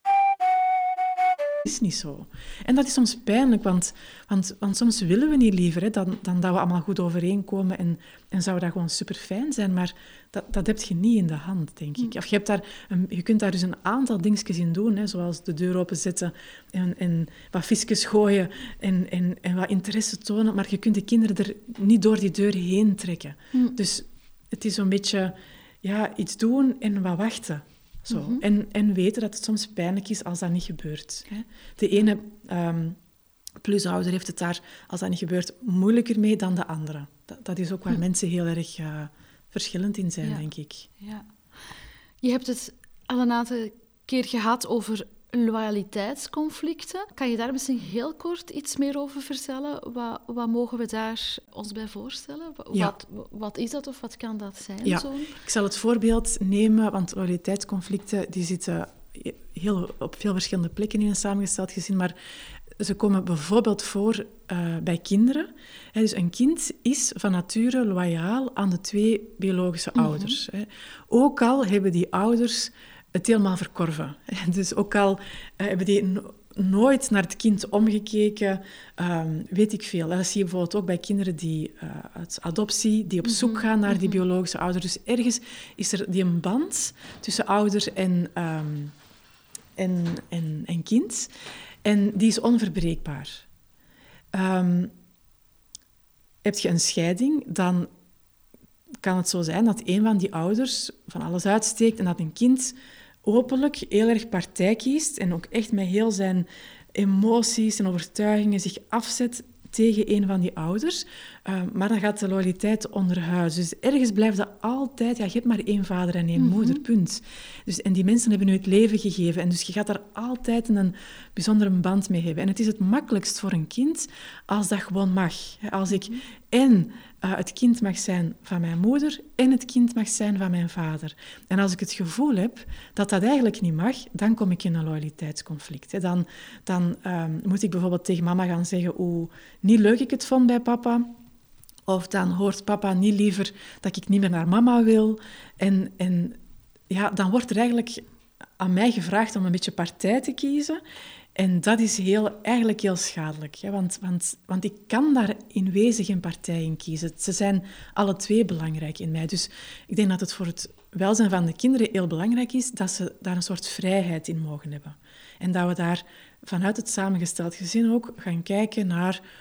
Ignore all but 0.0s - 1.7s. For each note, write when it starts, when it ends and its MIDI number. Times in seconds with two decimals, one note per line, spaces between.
0.06 0.32 79
0.40 0.93 78
0.97 1.15 78
1.17 1.32 78
1.39 1.63 74